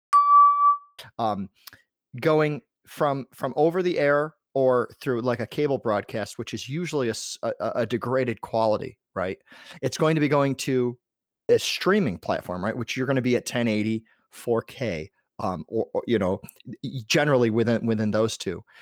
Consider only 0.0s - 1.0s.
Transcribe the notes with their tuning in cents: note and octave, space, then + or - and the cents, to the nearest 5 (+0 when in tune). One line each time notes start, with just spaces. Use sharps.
D6 -30